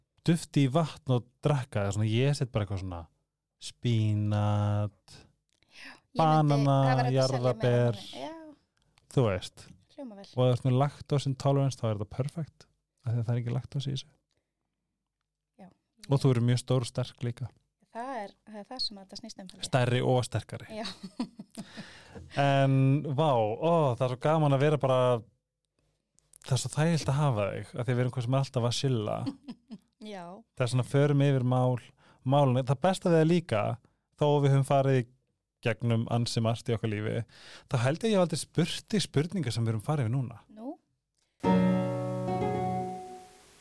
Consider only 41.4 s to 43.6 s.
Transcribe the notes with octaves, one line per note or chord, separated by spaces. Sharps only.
B2 F#3 D4 A#4
F#4
G#4
F#4